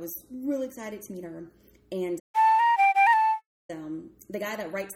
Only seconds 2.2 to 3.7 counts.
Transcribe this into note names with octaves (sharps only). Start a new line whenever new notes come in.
A5
A#5
G5
G5
A#5
A5